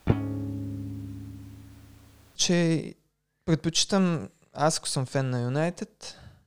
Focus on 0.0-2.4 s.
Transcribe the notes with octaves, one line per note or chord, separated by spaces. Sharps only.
D2 G#2 C#4